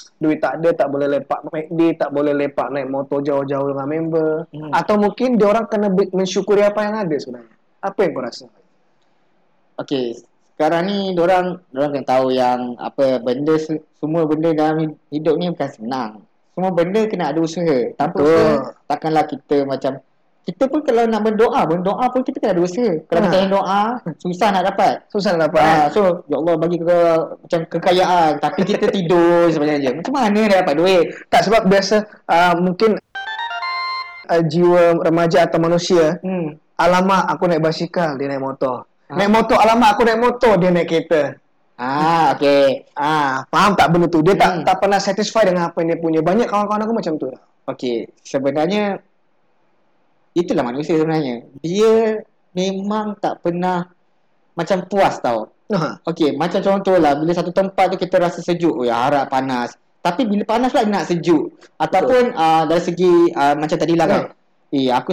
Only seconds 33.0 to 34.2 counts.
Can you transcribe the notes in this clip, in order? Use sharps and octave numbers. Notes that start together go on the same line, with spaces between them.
G5
A5
A#5
F5
C6